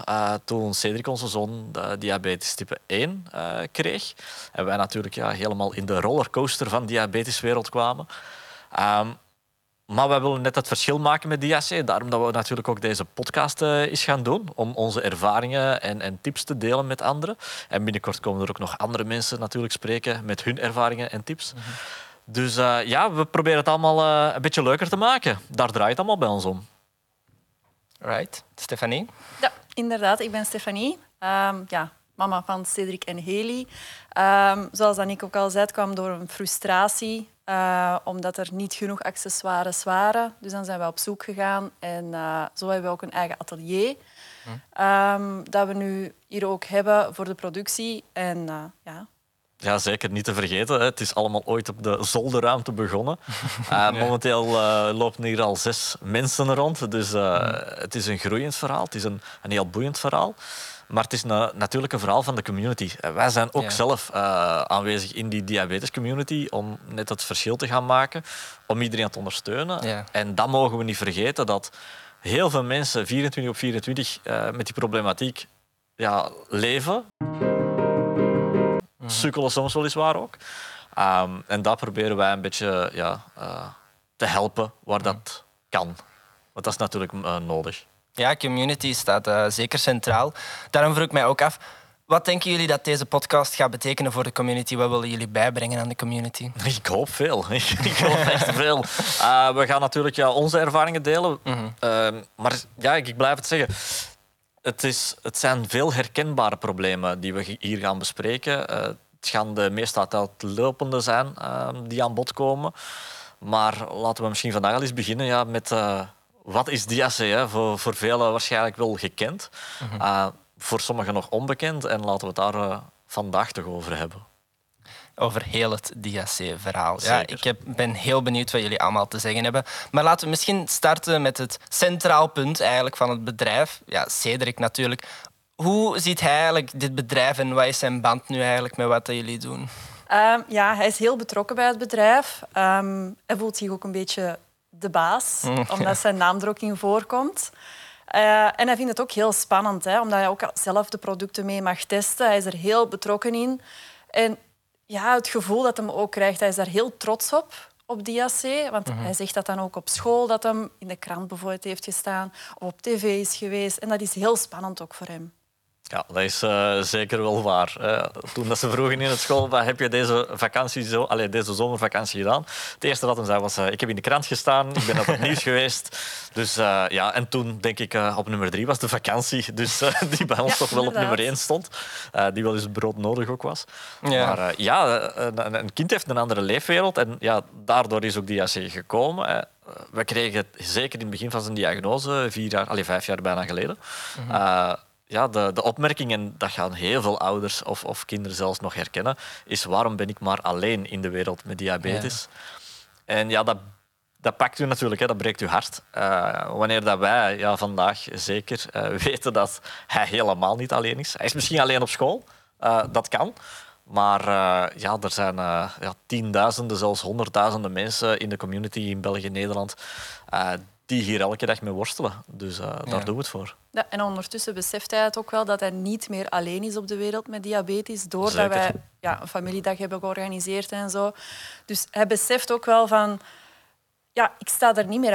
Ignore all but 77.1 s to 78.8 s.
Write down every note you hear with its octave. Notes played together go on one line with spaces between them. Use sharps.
D#3
G3 C4 D#4 A#4
D#3
G3 C4 D#4 A#4
D#3
G3 C4 D#4 A#4
D#3
G3 C4 D#4 A#4